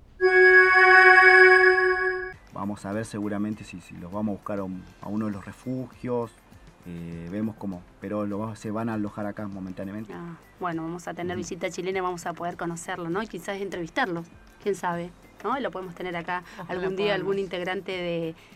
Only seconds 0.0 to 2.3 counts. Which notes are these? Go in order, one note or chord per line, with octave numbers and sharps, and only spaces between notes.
F#4 G#6